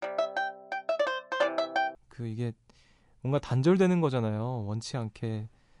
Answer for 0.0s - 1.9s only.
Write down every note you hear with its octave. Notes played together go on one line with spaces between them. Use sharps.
C3 G3
E5
G5
G5
E5
D5
C5
C5
C3 E3 D5
E5
G5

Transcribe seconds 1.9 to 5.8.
그, 이게, 뭔가 단절되는 거잖아요. 원치 않게,